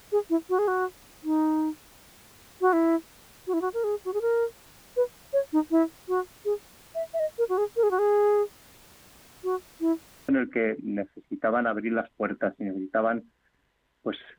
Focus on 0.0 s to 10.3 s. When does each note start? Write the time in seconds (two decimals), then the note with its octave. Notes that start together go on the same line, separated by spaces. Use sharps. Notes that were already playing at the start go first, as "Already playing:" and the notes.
0.12 G#4
0.30 E4
0.50 F#4
0.59 G#4
0.68 F#4
1.24 D#4
2.61 F#4
2.73 E4
3.47 F#4
3.54 E4
3.62 F#4
3.74 A#4
3.84 G#4
4.05 F#4
4.14 G#4
4.22 A#4
4.97 B4
5.33 C#5
5.53 D#4
5.71 E4
6.08 F#4
6.45 G#4
6.95 E5
7.14 E5
7.20 D#5
7.38 A#4
7.49 F#4
7.58 G#4
7.76 A#4
7.83 G#4
7.91 F#4
7.99 G#4
9.44 F#4
9.81 E4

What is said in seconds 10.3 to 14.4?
en el que necesitaban abrir las puertas y necesitaban pues